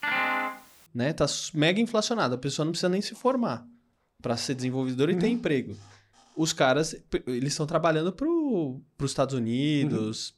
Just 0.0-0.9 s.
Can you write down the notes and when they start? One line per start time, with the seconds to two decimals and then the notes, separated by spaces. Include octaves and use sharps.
0.03 D4
0.07 A#3
0.11 C4
0.15 G#3